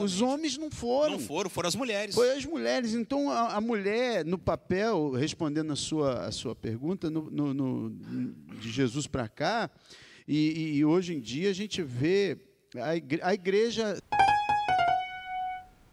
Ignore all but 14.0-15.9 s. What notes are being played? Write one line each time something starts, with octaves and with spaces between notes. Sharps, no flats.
G#5
G5
G#5
G#5
F#5
F5
F#5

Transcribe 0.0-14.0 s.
Os homens não foram. Não foram, foram as mulheres. Foi as mulheres. Então, a, a mulher, no papel, respondendo a sua, a sua pergunta, no, no, no de Jesus para cá, e, e, hoje em dia a gente vê. A igreja